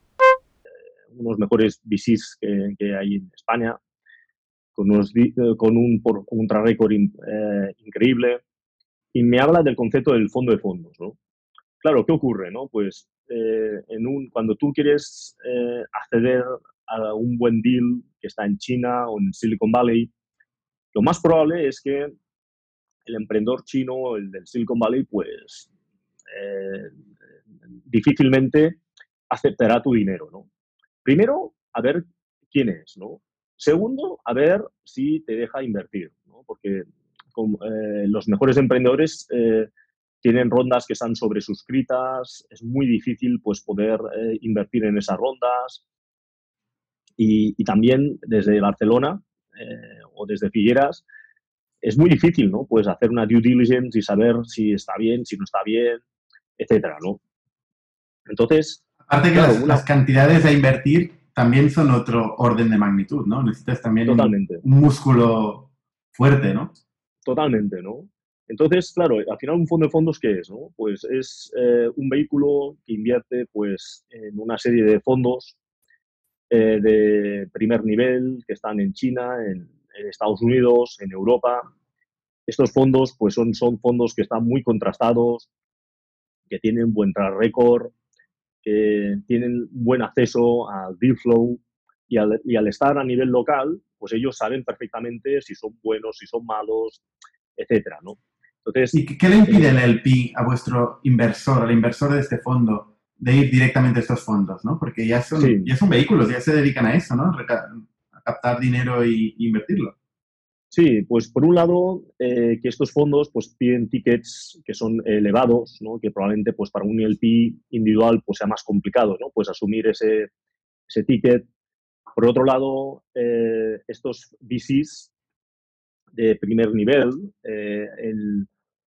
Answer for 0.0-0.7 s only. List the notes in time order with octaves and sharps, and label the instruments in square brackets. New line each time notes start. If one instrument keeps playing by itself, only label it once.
[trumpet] C5